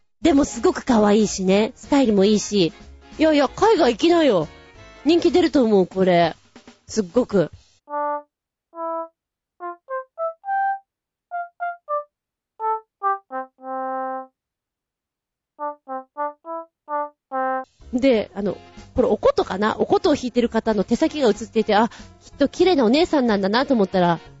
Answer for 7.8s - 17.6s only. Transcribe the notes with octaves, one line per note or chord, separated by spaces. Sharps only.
D4
E4
F4
C5
E5
G5
F5
F5
D5
A4
G4
C4
C4
D4
C4
D4
E4
D4
C4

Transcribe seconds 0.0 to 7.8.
でもすごく可愛いしね。スタイルもいいし。いやいや、海外行きなよ。人気出ると思う、これ。すっごく。